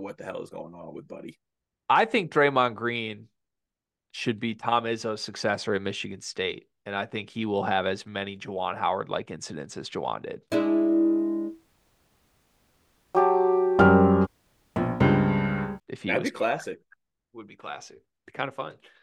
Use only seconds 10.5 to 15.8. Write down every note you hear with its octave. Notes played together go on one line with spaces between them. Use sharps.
G#3 D4 E4
F#3 G4 A5
F#2 G3 C4 A#4 F6
A#1 B2
C#2 G2 G3 G#3 C5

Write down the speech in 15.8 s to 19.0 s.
If he That'd was be classic. Would be classic. Be kind of fun.